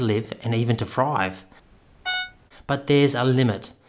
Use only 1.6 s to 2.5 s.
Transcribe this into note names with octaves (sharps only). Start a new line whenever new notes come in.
F#5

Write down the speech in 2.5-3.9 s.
but there's a limit.